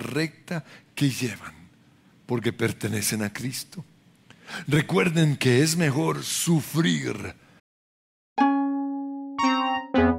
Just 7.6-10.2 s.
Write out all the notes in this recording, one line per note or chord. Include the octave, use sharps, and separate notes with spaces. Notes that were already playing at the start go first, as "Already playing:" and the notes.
C#4 G#5
C4 A#5 C#6
E2 B3 C4 G#4